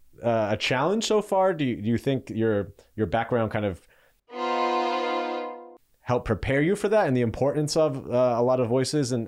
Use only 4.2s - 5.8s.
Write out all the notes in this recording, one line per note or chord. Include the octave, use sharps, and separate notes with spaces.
B3 D#4 F4 C5